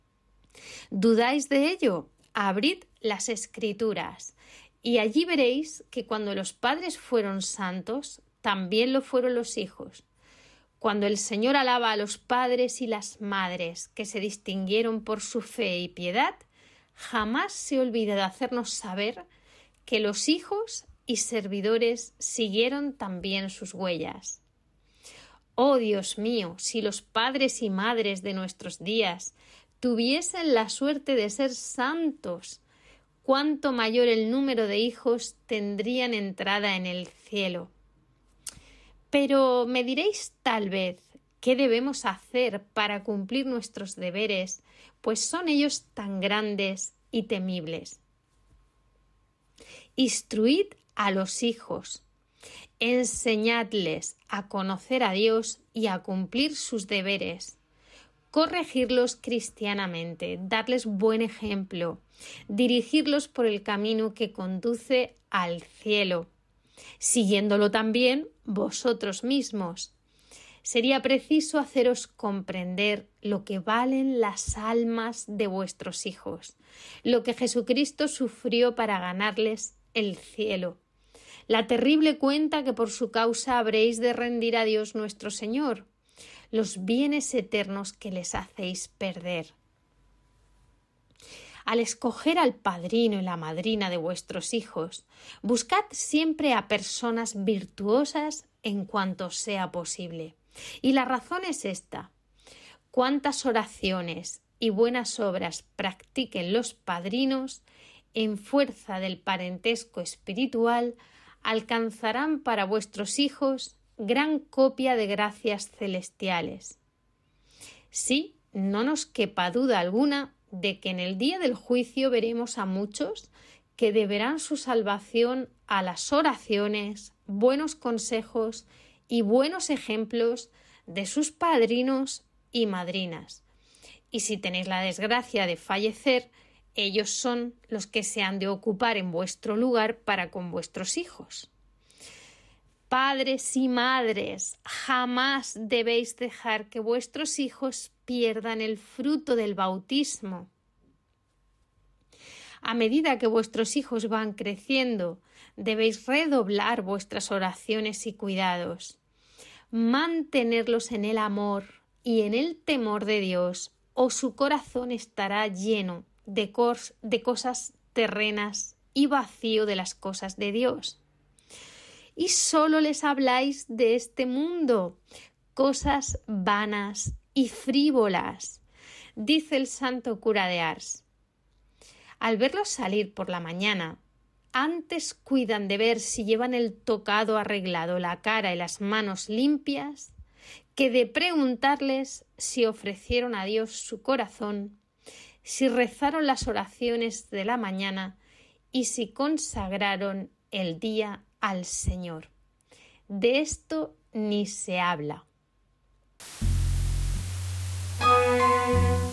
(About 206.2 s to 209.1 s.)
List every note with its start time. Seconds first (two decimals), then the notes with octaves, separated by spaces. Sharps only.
206.41 F1
207.16 F#2
208.01 B3 B4 G#5 D#6
208.40 C6
208.73 F2 G3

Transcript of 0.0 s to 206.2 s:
¿Dudáis de ello? Abrid las escrituras y allí veréis que cuando los padres fueron santos, también lo fueron los hijos. Cuando el Señor alaba a los padres y las madres que se distinguieron por su fe y piedad, jamás se olvida de hacernos saber que los hijos y servidores siguieron también sus huellas. Oh Dios mío, si los padres y madres de nuestros días tuviesen la suerte de ser santos, cuánto mayor el número de hijos tendrían entrada en el cielo. Pero me diréis tal vez qué debemos hacer para cumplir nuestros deberes, pues son ellos tan grandes y temibles. Instruid a los hijos, enseñadles a conocer a Dios y a cumplir sus deberes, corregirlos cristianamente, darles buen ejemplo, dirigirlos por el camino que conduce al cielo, siguiéndolo también vosotros mismos, sería preciso haceros comprender lo que valen las almas de vuestros hijos, lo que Jesucristo sufrió para ganarles el cielo, la terrible cuenta que por su causa habréis de rendir a Dios nuestro Señor, los bienes eternos que les hacéis perder. Al escoger al padrino y la madrina de vuestros hijos, buscad siempre a personas virtuosas en cuanto sea posible. Y la razón es esta. Cuántas oraciones y buenas obras practiquen los padrinos, en fuerza del parentesco espiritual, alcanzarán para vuestros hijos gran copia de gracias celestiales. Sí, no nos quepa duda alguna de que en el día del juicio veremos a muchos que deberán su salvación a las oraciones, buenos consejos y buenos ejemplos de sus padrinos y madrinas. Y si tenéis la desgracia de fallecer, ellos son los que se han de ocupar en vuestro lugar para con vuestros hijos. Padres y madres, jamás debéis dejar que vuestros hijos pierdan el fruto del bautismo. A medida que vuestros hijos van creciendo, debéis redoblar vuestras oraciones y cuidados, mantenerlos en el amor y en el temor de Dios, o su corazón estará lleno de, de cosas terrenas y vacío de las cosas de Dios y solo les habláis de este mundo, cosas vanas y frívolas, dice el santo cura de Ars. Al verlos salir por la mañana, antes cuidan de ver si llevan el tocado arreglado, la cara y las manos limpias, que de preguntarles si ofrecieron a Dios su corazón, si rezaron las oraciones de la mañana y si consagraron el día al Señor. De esto ni se habla.